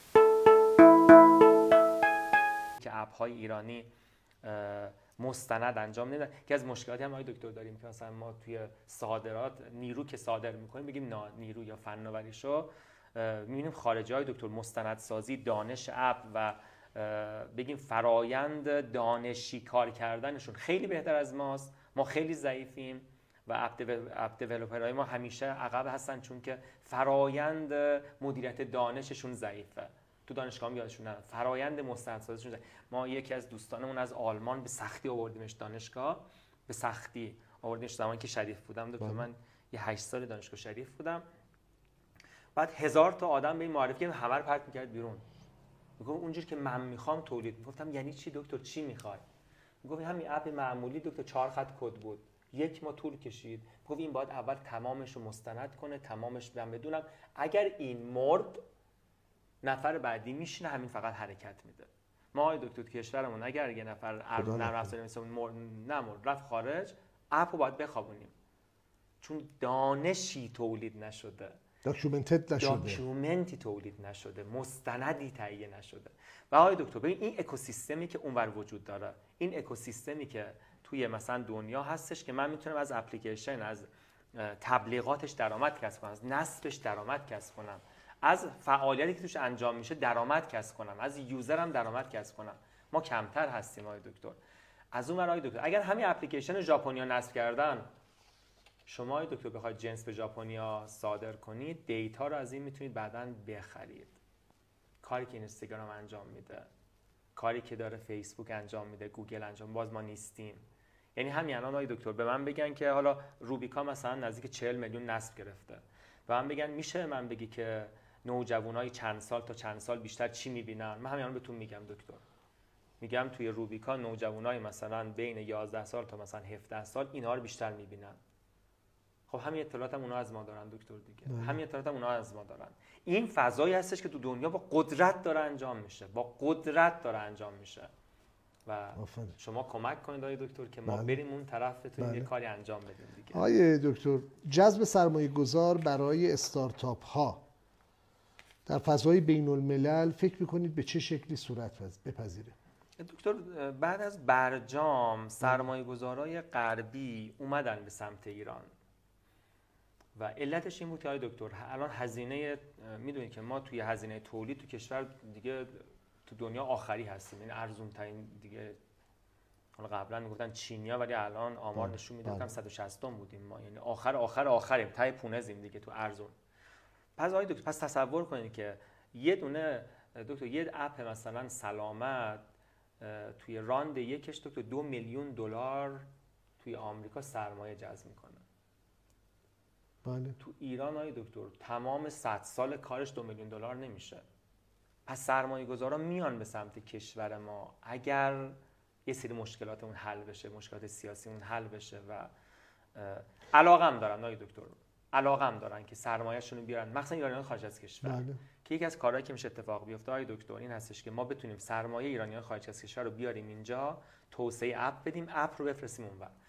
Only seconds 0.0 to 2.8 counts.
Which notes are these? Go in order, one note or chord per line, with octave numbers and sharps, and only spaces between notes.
A4
A4
E4
E4
A4
E5
G#5
G#5